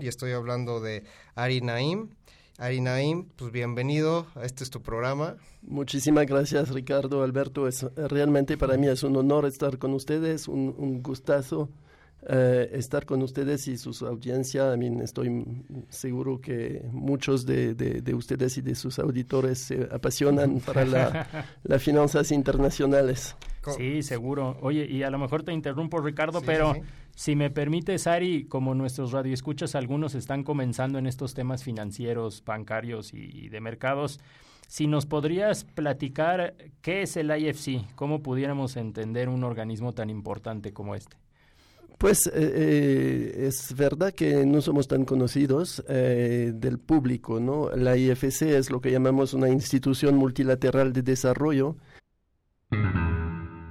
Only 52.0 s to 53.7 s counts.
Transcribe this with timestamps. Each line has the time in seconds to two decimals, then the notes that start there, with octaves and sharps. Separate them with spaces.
52.72 G#2
52.83 F#2
52.95 E2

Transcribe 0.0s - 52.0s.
y estoy hablando de Ari Naim. Ari Naim, pues bienvenido, este es tu programa. Muchísimas gracias Ricardo, Alberto, es, realmente para mí es un honor estar con ustedes, un, un gustazo eh, estar con ustedes y su audiencia. I mean, estoy seguro que muchos de, de, de, ustedes y de sus auditores se apasionan para la, las finanzas internacionales. Sí, seguro. Oye, y a lo mejor te interrumpo, Ricardo, sí, pero sí. Si me permites, Ari, como nuestros radioescuchas, algunos están comenzando en estos temas financieros, bancarios y, de mercados. Si nos podrías platicar qué es el IFC, cómo pudiéramos entender un organismo tan importante como este. Pues eh, eh, es verdad que no somos tan conocidos eh, del público, ¿no? La IFC es lo que llamamos una institución multilateral de desarrollo